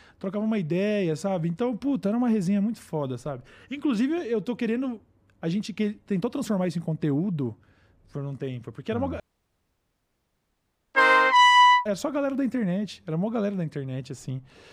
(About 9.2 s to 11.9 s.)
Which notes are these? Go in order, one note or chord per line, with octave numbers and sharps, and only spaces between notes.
C4 D#4 A#4 C5 C6
B5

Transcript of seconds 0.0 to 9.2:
trocava uma ideia, sabe? Então, puta, era uma resenha muito foda, sabe? Inclusive, eu tô querendo. A gente que, tentou transformar isso em conteúdo por um tempo, porque era, uma- Ah.